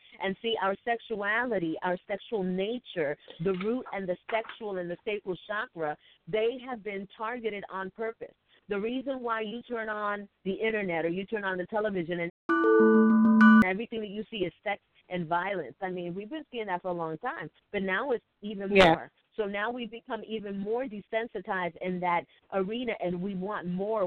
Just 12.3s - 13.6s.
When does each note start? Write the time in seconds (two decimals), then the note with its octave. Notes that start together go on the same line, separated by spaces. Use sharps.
12.49 E4 D6 F#6
12.64 A4
12.80 A3
12.94 A3
13.10 A3
13.25 A3
13.41 A3 D6 F#6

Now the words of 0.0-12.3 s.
And see, our sexuality, our sexual nature, the root and the sexual and the sacral chakra, they have been targeted on purpose. The reason why you turn on the internet or you turn on the television and